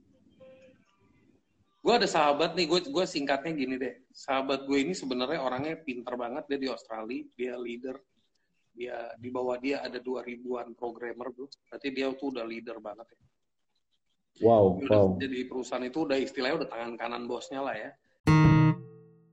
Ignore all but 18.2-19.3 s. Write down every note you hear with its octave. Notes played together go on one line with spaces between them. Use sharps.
A2 D#3
C3
B2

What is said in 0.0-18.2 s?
gue ada sahabat nih, gue gue singkatnya gini deh. Sahabat gue ini sebenarnya orangnya pinter banget dia di Australia, dia leader. Dia di bawah dia ada dua ribuan programmer tuh. Berarti dia tuh udah leader banget ya. Wow, udah wow. Jadi perusahaan itu udah istilahnya udah tangan kanan bosnya lah ya.